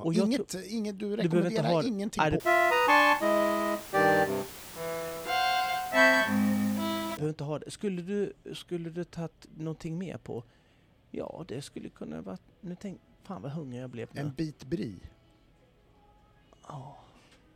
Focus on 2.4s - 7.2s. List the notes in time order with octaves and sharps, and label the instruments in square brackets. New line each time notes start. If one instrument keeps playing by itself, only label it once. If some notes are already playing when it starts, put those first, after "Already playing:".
[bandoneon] F4 E5
B4 A#5 D#6
D4 G#5 A5 C6 C#6
G#3 E4 D#5
G2 D#3 G4 D5
G2 C3
[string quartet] E3
C5 F5 F#5
C4 E5 A5 B5 C#6 G6
G#2 C4
E4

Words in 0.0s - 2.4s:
och inget, inget, du Du behöver inte rekommenderar ha ingenting Nej, du på?